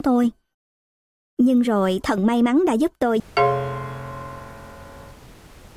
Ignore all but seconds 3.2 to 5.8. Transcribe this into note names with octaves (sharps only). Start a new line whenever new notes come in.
F1 G#4 C#5 F5 C6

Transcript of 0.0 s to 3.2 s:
tôi. Nhưng rồi thần may mắn đã giúp tôi